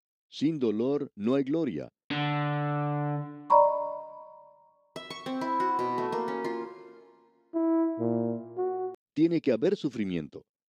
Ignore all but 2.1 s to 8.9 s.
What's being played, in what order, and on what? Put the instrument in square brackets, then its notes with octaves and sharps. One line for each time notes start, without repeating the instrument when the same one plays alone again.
[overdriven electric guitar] D3
[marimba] D5 D#5 A#5 B5 C#6
[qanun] E5
C#6
C4
E4
F#4
B2
A3
A#3
C#4
F4
[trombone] E4
A#2
F#4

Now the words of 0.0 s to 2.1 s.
Sin dolor no hay gloria.